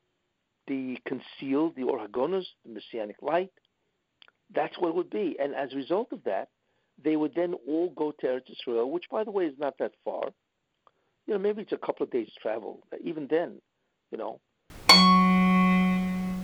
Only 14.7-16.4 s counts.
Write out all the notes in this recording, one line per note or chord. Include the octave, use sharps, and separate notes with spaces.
F#3 C#6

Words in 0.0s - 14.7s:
the concealed, the Orhagonas, the Messianic light. That's what it would be. And as a result of that, they would then all go to Eretz Israel, which, by the way, is not that far. You know, maybe it's a couple of days' travel. Even then, you know,